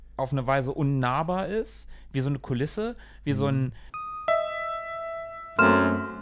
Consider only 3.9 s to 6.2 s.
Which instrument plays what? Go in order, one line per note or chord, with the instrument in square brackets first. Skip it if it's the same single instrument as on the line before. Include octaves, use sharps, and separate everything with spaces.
[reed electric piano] D#6
[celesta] D#5 [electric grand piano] E5
[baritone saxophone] F#2 [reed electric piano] A3 A#3 C4 [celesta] C6 F6 E7